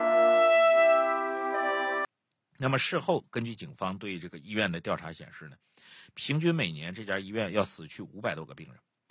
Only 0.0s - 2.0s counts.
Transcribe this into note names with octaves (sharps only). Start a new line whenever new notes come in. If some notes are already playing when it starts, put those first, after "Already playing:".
Already playing: A#3 D4 F4 E5
C4 E4 G4
D5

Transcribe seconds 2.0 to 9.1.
那么事后，根据警方对这个医院的调查显示呢，平均每年这家医院要死去五百多个病人。